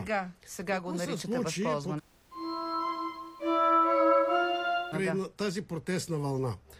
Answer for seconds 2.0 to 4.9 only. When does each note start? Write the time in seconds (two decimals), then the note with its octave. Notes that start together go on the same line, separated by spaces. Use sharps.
2.34 E4 C6
3.41 E4 D5
3.84 C#5
4.28 F4 F5